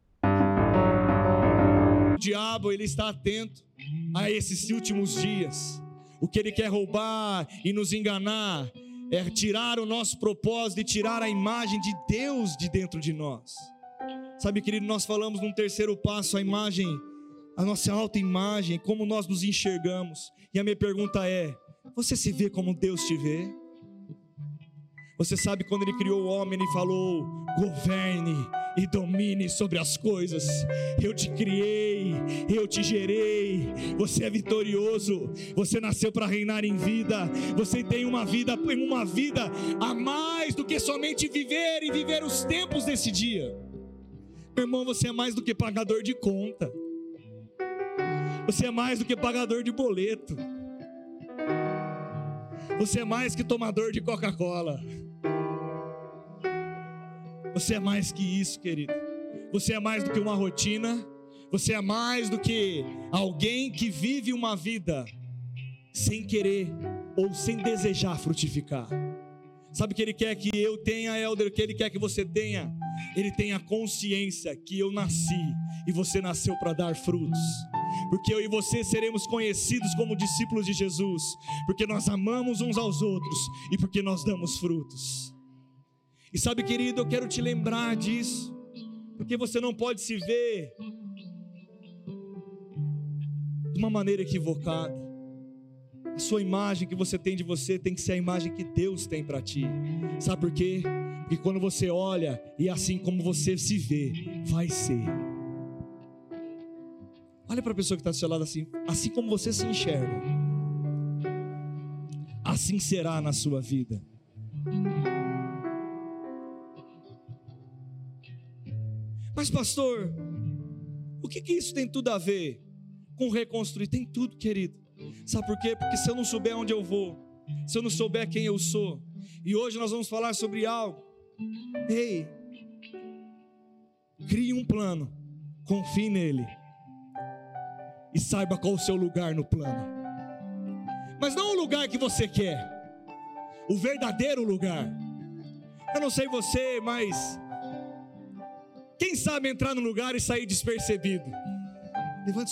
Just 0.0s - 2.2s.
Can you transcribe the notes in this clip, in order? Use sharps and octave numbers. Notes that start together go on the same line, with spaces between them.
G2
G2
A1
F#3
F#3
G2
F#3
A1
G2
A1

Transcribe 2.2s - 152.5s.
diabo, ele está atento a esses últimos dias. O que ele quer roubar e nos enganar é tirar o nosso propósito e tirar a imagem de Deus de dentro de nós. Sabe, querido, nós falamos num terceiro passo a imagem, a nossa autoimagem, como nós nos enxergamos. E a minha pergunta é: você se vê como Deus te vê? Você sabe quando ele criou o homem, ele falou: governe e domine sobre as coisas. Eu te criei, eu te gerei. Você é vitorioso. Você nasceu para reinar em vida. Você tem uma vida, uma vida a mais do que somente viver e viver os tempos desse dia. Meu irmão, você é mais do que pagador de conta. Você é mais do que pagador de boleto. Você é mais que tomador de Coca-Cola. Você é mais que isso, querido. Você é mais do que uma rotina. Você é mais do que alguém que vive uma vida sem querer ou sem desejar frutificar. Sabe o que ele quer que eu tenha, Helder? O que ele quer que você tenha? Ele tenha consciência que eu nasci e você nasceu para dar frutos. Porque eu e você seremos conhecidos como discípulos de Jesus, porque nós amamos uns aos outros e porque nós damos frutos. E sabe, querido, eu quero te lembrar disso, porque você não pode se ver de uma maneira equivocada. A sua imagem que você tem de você tem que ser a imagem que Deus tem para ti. Sabe por quê? Porque quando você olha e assim como você se vê, vai ser. Olha para a pessoa que está do seu lado assim, assim como você se enxerga, assim será na sua vida. Mas, pastor, o que, que isso tem tudo a ver com reconstruir? Tem tudo, querido. Sabe por quê? Porque se eu não souber onde eu vou, se eu não souber quem eu sou, e hoje nós vamos falar sobre algo. Ei, crie um plano, confie nele e saiba qual o seu lugar no plano. Mas não o lugar que você quer, o verdadeiro lugar. Eu não sei você, mas quem sabe entrar no lugar e sair despercebido? Levante